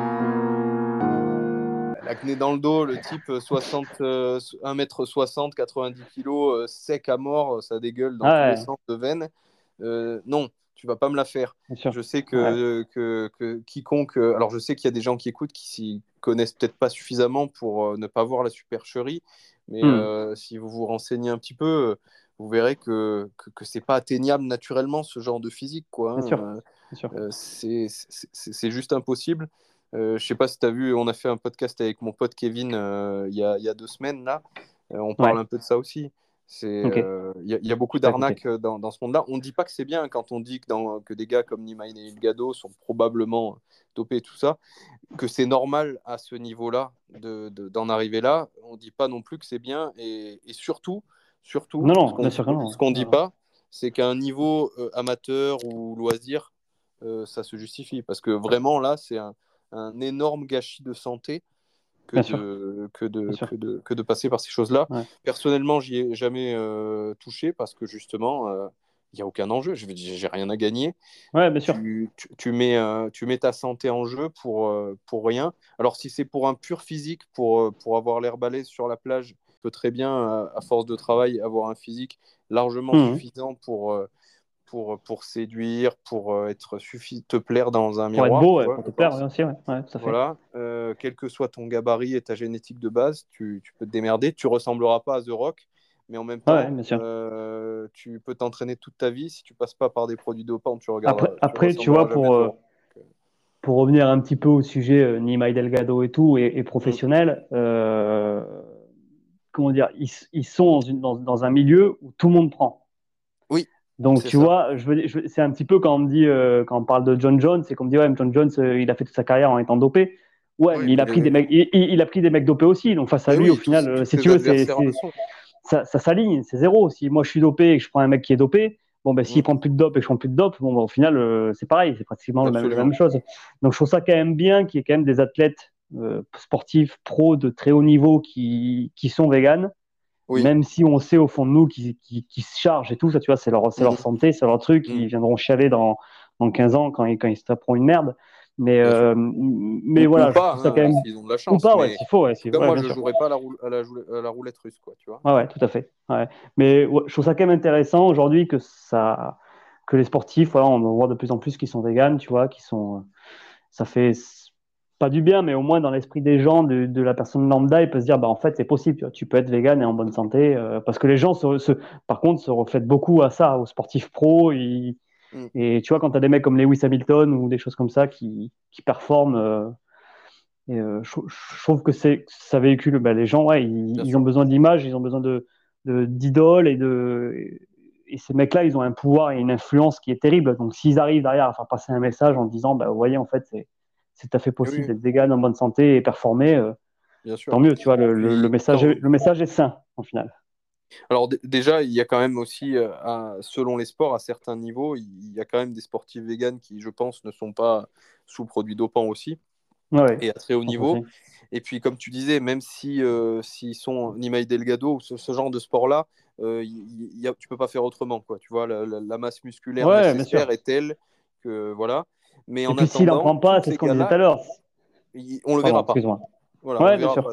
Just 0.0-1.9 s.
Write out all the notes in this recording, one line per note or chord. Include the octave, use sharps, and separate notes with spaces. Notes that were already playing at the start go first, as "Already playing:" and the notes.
Already playing: B2 A#3 F4 F5 G#5 A#5 B5
B2 A#3 F4
G#2 D#3 A#3 F4 F#5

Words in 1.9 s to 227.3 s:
L'acné dans le dos, le type euh, 60, euh, 1m60, 90 kg, euh, sec à mort, euh, ça dégueule dans Ah tous les sens de veine. Euh, non, tu vas pas me la faire. Je sais que, que, que quiconque. euh, Alors, je sais qu'il y a des gens qui écoutent qui s'y connaissent peut-être pas suffisamment pour euh, ne pas voir la supercherie, mais Hmm. euh, si vous vous renseignez un petit peu, vous verrez que, que, c'est pas atteignable naturellement ce genre de physique, quoi. Hein. Euh, c'est juste impossible. Euh, je sais pas si tu as vu, on a fait un podcast avec mon pote Kevin il y, a, y a deux semaines là. On parle Ouais. un peu de ça aussi. Euh, Il y, a- il y a beaucoup d'arnaques euh, dans, dans ce monde-là. On ne dit pas que c'est bien quand on dit que, dans- que des gars comme Nimain et Ilgado sont probablement dopés et tout ça, que c'est normal à ce niveau-là de- de- d'en arriver là. On ne dit pas non plus que c'est bien et, et surtout, surtout, Non, non, ce qu'on non. qu'on dit pas, c'est qu'à un niveau euh, amateur ou loisir, euh, ça se justifie. Parce que vraiment, là, c'est un, un énorme gâchis de santé que, de, que, de, que, de, que de passer par ces choses-là. Ouais. Personnellement, j'y ai jamais euh, touché parce que justement, euh, il n'y a aucun enjeu. Je n'ai rien à gagner. Ouais, bien sûr. Tu, tu, tu mets, euh, tu mets ta santé en jeu pour, euh, pour rien. Alors, si c'est pour un pur physique, pour, euh, pour avoir l'air balèze sur la plage, tu peux très bien, euh, à force de travail, avoir un physique largement Mhm. suffisant pour, euh, pour, pour séduire, pour euh, être suffi te plaire dans un Pour miroir. être beau, tu ouais, pour te plaire aussi, ouais. Ouais, tout à fait. Voilà, Euh, quel que soit ton gabarit et ta génétique de base, tu, tu peux te démerder. Tu ressembleras pas à The Rock, mais en même temps, euh, tu peux t'entraîner toute ta vie. Si tu passes pas par des produits dopants, tu regardes. Après, après tu vois, pour, euh, pour revenir un petit peu au sujet Nima Delgado et tout, et, et professionnel, euh, comment dire, ils, ils sont dans, une, dans, dans un milieu où tout le monde prend. Donc tu ça. vois, je veux, je- c'est un petit peu quand on me dit, euh, quand on parle de John Jones, c'est qu'on me dit ouais, John Jones, euh, il a fait toute sa carrière en étant dopé. Ouais, Oui, mais il a pris des mecs, il, a pris des mecs dopés aussi. Donc face à lui, oui, au final, euh, si tu veux, c'est, ça, ça s'aligne, c'est zéro. Si moi je suis dopé et que je prends un mec qui est dopé, bon ben s'il Mm. prend plus de dope et que je prends plus de dope, bon ben, au final euh, c'est pareil, c'est pratiquement la même, la Absolument. même chose. Donc je trouve ça quand même bien qu'il y ait quand même des athlètes euh, sportifs pros de très haut niveau qui, qui sont véganes, Oui. même si on sait au fond de nous qu'ils qui, qui se chargent et tout ça, tu vois, c'est leur, Mhm. santé, c'est leur truc, ils viendront chialer dans, dans 15 ans quand ils, quand ils se taperont une merde. Mais, sûr. euh, mais Ou- voilà, ou pas, ça hein, quand même. s'ils ont de la Ou chance. pas, ouais, s'il faut, ouais, ouais, moi, je sûr. jouerais pas à la, roule- à la joule- à la roulette russe, quoi, tu vois. Ouais, ouais, tout à fait. Ouais. Mais je trouve ça quand même intéressant aujourd'hui que ça, que les sportifs, voilà, on voit de plus en plus qui sont véganes, tu vois, qui sont, euh, ça fait pas du bien, mais au moins dans l'esprit des gens, de, de la personne lambda, il peut se dire, bah en fait, c'est possible, tu vois, tu peux être végane et en bonne santé, euh, parce que les gens, se, se- par contre, se reflètent beaucoup à ça, aux sportifs ils- Mm. Et tu vois, quand tu as des mecs comme Lewis Hamilton ou des choses comme ça qui, qui performent. euh, et euh, je, je trouve que c'est ça véhicule bah, les gens ouais ils, ont besoin d'images ils ont besoin de d'idoles et de et ces mecs là ils ont un pouvoir et une influence qui est terrible donc s'ils arrivent derrière à faire passer un message en disant bah vous voyez en fait c'est c'est tout à fait possible Oui. d'être vegan en bonne santé et performer euh, Bien sûr. tant mieux tu vois le, le, le Puis, message est, le message est sain en final Alors déjà, il y a quand même aussi, euh, à- selon les sports, à certains niveaux, il y a quand même des sportifs véganes qui, je pense, ne sont pas sous produits dopants aussi, ouais, ouais. et à très haut niveau. Et puis, comme tu disais, même si euh, s'ils sont Nimai Delgado ou ce, ce genre de sport-là, euh, y, a, tu peux pas faire autrement, quoi. Tu vois, la, masse musculaire nécessaire est telle que voilà. Mais en s'il n'en prend pas, c'est ce qu'on disait tout à l'heure. On le verra pas. Voilà, ouais, bien sûr.